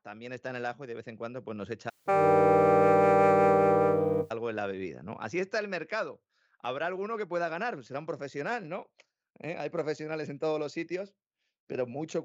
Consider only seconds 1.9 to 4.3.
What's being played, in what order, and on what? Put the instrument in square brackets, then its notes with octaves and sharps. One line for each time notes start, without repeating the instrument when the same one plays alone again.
[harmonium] G2 D#3 [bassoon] G3